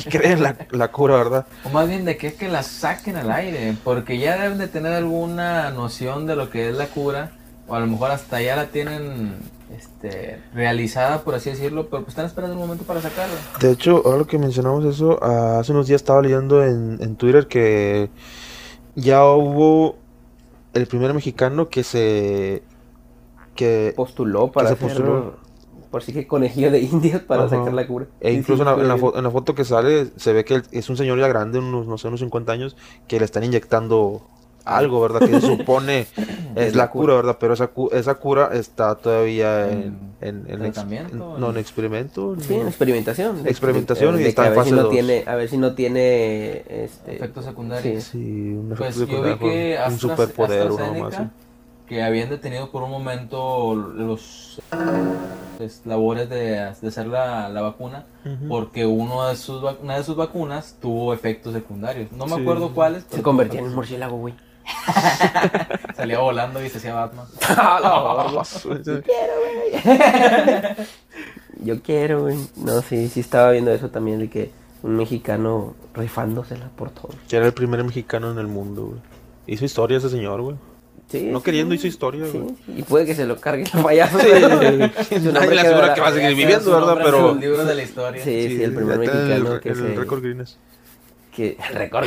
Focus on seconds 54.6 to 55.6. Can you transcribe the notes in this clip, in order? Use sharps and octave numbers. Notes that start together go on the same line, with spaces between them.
E3
F3
C#3
F#2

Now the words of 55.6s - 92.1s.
es, labores de, de hacer la, la vacuna porque uno de sus, una de sus vacunas tuvo efectos secundarios. No me Sí. acuerdo cuáles. se convertía en un murciélago, güey. Salía volando y se hacía Batman. Yo quiero, güey. No, sí, sí estaba viendo eso también de que un mexicano rifándosela por todo. Que era el primer mexicano en el mundo, güey. Hizo historia ese señor, güey. Sí, No sí, queriendo hizo historia, Sí, güey. sí, y puede que se lo cargue el payaso. Sí, su Nadie nombre asegura que va a seguir viviendo, ¿verdad? Pero... los libros de la historia. Sí, sí, el primer el mexicano re- que el se... récord Guinness. Que... El récord